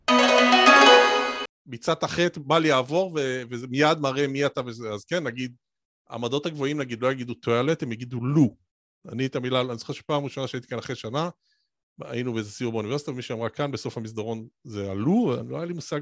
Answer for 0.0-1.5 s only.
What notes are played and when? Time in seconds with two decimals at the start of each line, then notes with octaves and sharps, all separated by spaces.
0.08 B3 D#5
0.19 F#4 C#5
0.28 B4 D#5
0.38 B3
0.52 F#4
0.66 C#4 D#5
0.76 C#5
0.81 G#4 B4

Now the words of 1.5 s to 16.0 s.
מצד החטא בא לי לעבור, וזה מיד מראה מי אתה וזה. אז כן, נגיד, המעמדות הגבוהים, נגיד, לא יגידו טואלט, הם יגידו לו. אני את המילה, אני זוכר שפעם ראשונה שהייתי כאן אחרי שנה, היינו באיזה סיור באוניברסיטה, ומי שאמרה כאן בסוף המסדרון זה עלו, לא היה לי מושג